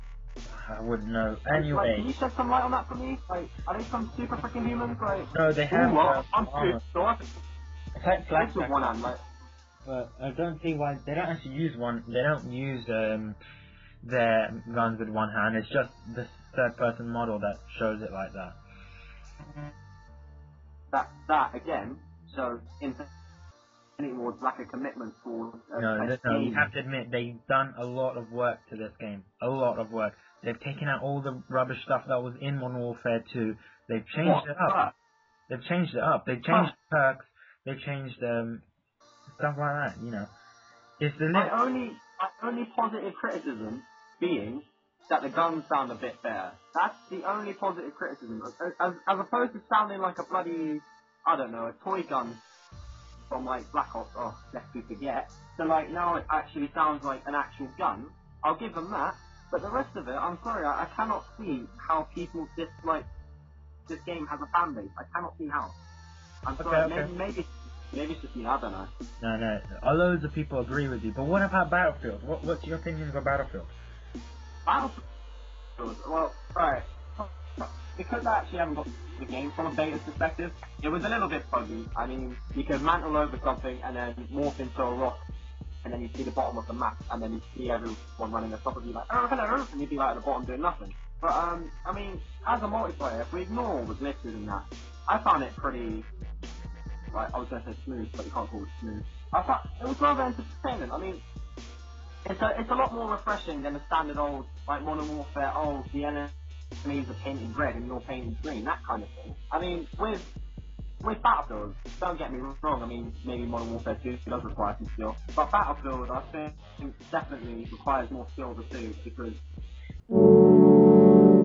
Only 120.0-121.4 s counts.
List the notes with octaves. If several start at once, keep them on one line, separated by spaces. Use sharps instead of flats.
G2 D3 F#3 A3